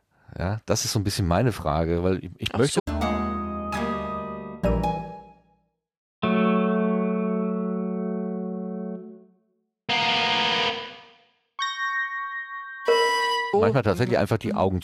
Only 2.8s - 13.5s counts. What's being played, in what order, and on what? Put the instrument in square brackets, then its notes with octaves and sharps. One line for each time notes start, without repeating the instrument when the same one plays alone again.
[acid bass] D#2 [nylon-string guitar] A3 D4
[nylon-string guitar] F2 G#3 F#5 [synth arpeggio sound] A#3 [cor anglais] D#5
[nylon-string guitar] D2 G3 A#3 [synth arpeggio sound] G#5 D#6 G#6
[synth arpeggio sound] A#1 G3 D#7 [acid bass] E3 [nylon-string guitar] A#4
[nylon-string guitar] G#5
[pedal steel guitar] F#3 A3
[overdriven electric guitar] A#3 B3
[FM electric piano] C#6 G6 A#6
[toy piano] A#4 [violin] B5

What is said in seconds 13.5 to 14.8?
so. manchmal tatsächlich Mhm. einfach die Augen